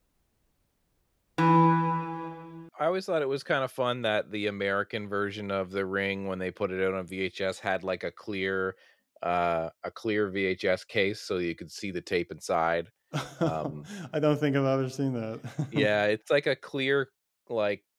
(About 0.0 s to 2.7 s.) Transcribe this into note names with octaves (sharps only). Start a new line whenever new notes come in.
E3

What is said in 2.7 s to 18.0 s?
I always thought it was kind of fun that the American version of The Ring when they put it out on VHS had like a clear uh a clear VHS case so you could see the tape inside. um, I don't think I've ever seen that. Yeah, it's like a clear like